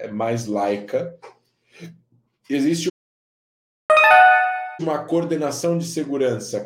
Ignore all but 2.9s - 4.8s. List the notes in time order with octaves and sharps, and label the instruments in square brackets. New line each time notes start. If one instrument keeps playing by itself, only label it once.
[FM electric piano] D#5
D#6
A5
F#5